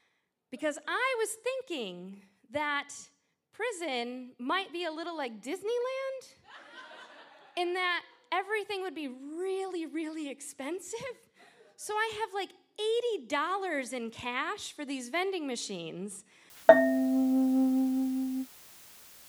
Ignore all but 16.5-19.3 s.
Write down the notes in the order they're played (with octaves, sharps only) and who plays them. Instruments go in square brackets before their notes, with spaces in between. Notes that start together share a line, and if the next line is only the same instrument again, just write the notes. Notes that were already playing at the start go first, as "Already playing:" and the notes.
[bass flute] C4 [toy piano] E5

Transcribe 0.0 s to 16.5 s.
because I was thinking that prison might be a little like Disneyland in that everything would be really, really expensive. So I have like $80 in cash for these vending machines.